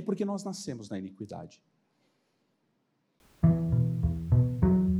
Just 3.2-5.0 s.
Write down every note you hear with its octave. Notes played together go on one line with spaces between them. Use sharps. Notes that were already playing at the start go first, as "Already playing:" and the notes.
E2 E3
B2
E2
B2
E2 F#3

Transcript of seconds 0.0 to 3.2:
Porque nós nascemos na iniquidade.